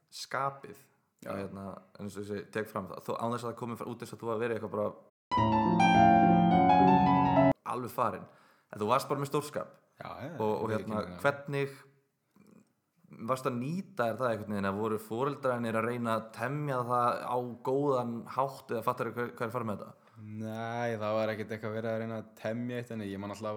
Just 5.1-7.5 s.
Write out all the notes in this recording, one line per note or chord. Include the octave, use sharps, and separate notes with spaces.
B5
A2 A#5
A5
F3
G5
A2 F5
F3
F#2 F#5
G#5
C#3 F#3
A5
F#2 B5
A#5
C#3 E5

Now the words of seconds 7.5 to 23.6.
alveg farin en þú varst bara með stórskap já, og, og hérna, hvernig varst að nýta þér það einhvern veginn að voru fóreldrarnir að reyna að temja það á góðan hátt eða fattar hvað, hvað er farið með þetta? Nei, það var ekkert eitthvað verið að reyna að temja eitt en ég man alltaf